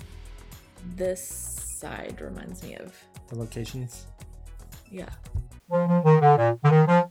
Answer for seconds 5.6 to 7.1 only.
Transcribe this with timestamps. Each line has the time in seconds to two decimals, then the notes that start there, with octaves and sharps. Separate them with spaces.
5.71 F3
5.87 F3
6.04 D#3
6.21 D3
6.37 A#2
6.64 D3
6.70 D#3
6.87 F3